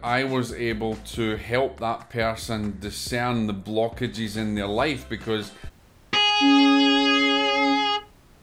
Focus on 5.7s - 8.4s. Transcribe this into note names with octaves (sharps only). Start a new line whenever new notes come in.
G#4
C#4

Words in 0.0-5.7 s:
i was able to help that person discern the blockages in their life because